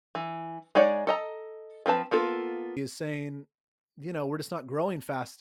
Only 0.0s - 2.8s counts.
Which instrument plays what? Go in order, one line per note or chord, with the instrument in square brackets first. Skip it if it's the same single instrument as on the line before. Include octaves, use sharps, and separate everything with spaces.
[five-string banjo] E3
G#3 D#4 C#5 D5 F#5
A4 D#5 A#5
F3 C4 B4 A5
A#3 B3 F4 A4